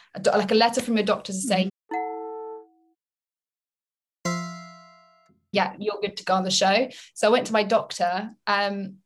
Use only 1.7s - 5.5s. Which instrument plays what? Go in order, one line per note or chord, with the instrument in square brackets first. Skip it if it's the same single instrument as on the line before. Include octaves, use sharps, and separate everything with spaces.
[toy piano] E4 F#5 [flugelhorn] A4
[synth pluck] F3 [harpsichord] E5 F5 C6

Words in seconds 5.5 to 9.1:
yeah, you're good to go on the show." So I went to my doctor, um,